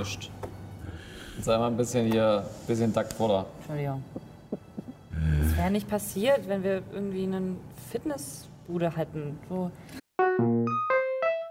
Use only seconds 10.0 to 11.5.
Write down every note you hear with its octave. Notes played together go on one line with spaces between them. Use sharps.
F#4
A#2
D#6
C5
E5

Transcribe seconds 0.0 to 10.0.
nichts. Sei mal ein bisschen hier, bisschen Taktvoller. Entschuldigung. Das wäre nicht passiert, wenn wir irgendwie einen Fitnessbude hätten, wo